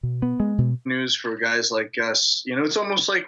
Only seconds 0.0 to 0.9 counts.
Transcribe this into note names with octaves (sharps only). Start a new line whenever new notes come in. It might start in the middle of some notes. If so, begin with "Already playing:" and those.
B2
B3
G#3
B2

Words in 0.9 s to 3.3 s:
news for guys like us. You know, it's almost like